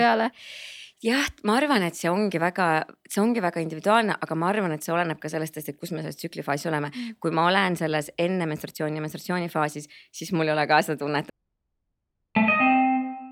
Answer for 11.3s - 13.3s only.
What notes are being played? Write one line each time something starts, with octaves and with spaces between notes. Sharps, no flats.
A3
D#5
C4